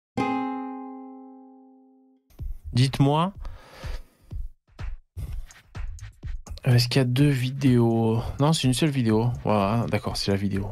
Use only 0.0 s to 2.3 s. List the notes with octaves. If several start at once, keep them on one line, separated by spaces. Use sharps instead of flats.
C4 G#4